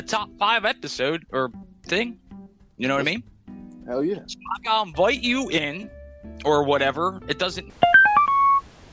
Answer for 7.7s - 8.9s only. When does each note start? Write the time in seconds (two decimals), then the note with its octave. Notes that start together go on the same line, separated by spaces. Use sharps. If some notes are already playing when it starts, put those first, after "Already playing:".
7.83 F5
7.94 G6
8.05 G#5
8.17 D6
8.28 C#6